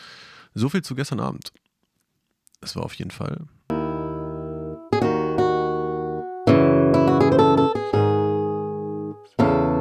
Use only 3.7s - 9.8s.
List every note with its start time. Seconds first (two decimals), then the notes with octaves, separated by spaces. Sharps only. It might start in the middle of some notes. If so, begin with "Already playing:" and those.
Already playing: D#2 D#3 E4
4.93 G#4
5.01 D#2 D#3 F#4
5.38 F#4
6.47 F#2 C#3 E3
6.94 E4
7.07 F#4
7.20 G#4
7.32 C5
7.39 A4
7.57 A4
7.75 G#4
7.93 G#2 D#3 G#4
9.39 E2 C#3 E3 A4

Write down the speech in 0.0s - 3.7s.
so viel zu gestern Abend. Es war auf jeden Fall,